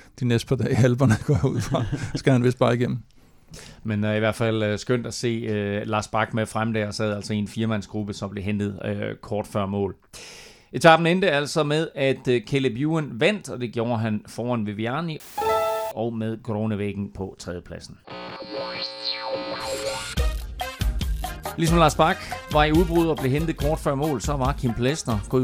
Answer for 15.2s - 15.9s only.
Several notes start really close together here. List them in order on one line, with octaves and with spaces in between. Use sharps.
G#5 A4 A5 E5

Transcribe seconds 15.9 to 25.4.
og med Gronevæggen på tredjepladsen. Ligesom Lars Bak var i udbrud og blev hentet kort før mål, så var Kim Plesner gået i